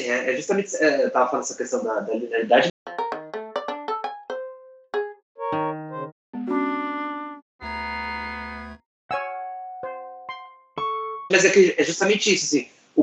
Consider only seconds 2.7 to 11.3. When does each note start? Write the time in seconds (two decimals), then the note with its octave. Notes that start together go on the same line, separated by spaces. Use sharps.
2.87 F3
2.98 A#4
3.12 D#3
3.34 A3
3.56 D5
3.68 D4
3.88 A4
4.04 G#5
4.30 C5
4.94 G#4
5.38 A#4 C#5
5.52 D#3
5.91 C#3 C5
6.34 G#3 B3
6.47 C#4 D4 F#4
7.62 D2 A3 B3 A#5 G#6 C7
9.11 C#5 F#5 G#5 E6 F6
9.83 C5
10.29 C6
10.78 A4 C#6